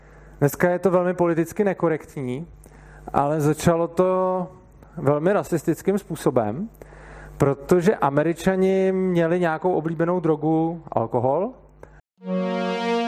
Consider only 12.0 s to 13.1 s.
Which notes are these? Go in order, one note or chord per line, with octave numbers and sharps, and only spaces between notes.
F#3 A#3